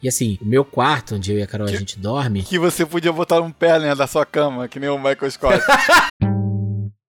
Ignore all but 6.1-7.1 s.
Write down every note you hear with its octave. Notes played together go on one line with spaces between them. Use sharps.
G#2 G3